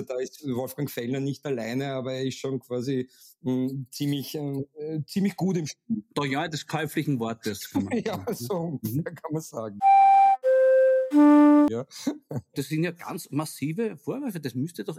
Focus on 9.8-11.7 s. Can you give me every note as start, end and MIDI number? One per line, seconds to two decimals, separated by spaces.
9.81 10.34 79
10.44 10.99 72
11.13 11.62 62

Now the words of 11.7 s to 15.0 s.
ja. Das sind ja ganz massive Vorwürfe. Das müsste doch